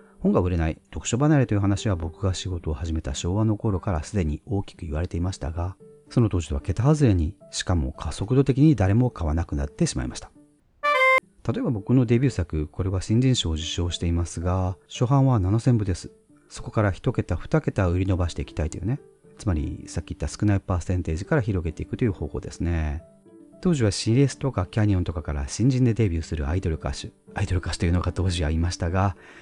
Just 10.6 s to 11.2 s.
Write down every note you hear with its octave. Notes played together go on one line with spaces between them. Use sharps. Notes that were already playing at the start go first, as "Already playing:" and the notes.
D5
C5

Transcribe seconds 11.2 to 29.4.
例えば僕のデビュー作、これは新人賞を受賞していますが、初版は7000部です。そこから1桁、2桁売り伸ばしていきたいというね。つまり、さっき言った少ないパーセンテージから広げていくという方法ですね。当時は CS とかキャニオンとかから新人でデビューするアイドル歌手、アイドル歌手というのが当時はいましたが、